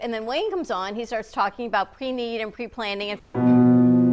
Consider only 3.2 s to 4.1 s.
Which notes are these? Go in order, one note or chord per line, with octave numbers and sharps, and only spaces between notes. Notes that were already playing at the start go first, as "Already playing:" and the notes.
B2 F3 B3
F3
F3